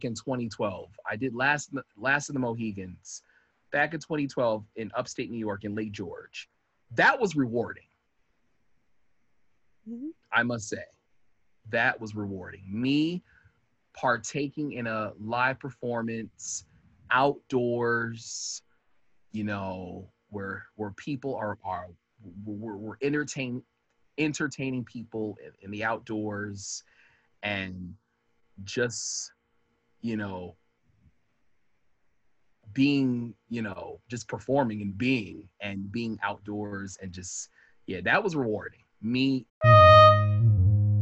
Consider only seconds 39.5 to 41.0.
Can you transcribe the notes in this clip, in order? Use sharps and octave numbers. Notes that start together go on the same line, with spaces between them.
A#2 D#5
G#2
F#2
G#2
A#2
G#2
F#2
G#2